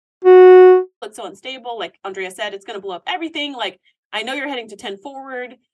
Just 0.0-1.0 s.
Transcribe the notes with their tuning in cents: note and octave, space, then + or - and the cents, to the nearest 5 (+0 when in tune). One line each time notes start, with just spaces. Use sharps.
F#4 -10